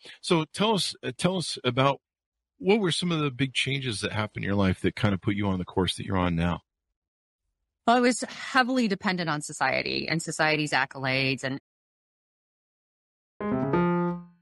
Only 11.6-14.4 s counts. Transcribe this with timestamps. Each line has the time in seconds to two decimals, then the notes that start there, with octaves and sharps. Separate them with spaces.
13.41 G#3
13.51 C3
13.62 C#3
13.73 F3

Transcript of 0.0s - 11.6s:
So tell us, uh, tell us about what were some of the big changes that happened in your life that kind of put you on the course that you're on now? Well, I was heavily dependent on society and society's accolades and,